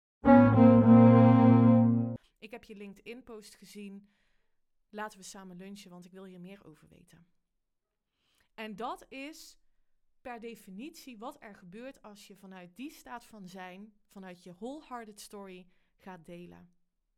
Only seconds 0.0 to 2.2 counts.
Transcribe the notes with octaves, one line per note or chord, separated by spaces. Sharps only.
A2 B3 C#4
A#3 C4
A#2 A#3 C4
A#2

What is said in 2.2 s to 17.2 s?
Ik heb je LinkedIn-post gezien. Laten we samen lunchen, want ik wil hier meer over weten. En dat is per definitie wat er gebeurt als je vanuit die staat van zijn, vanuit je wholehearted story gaat delen.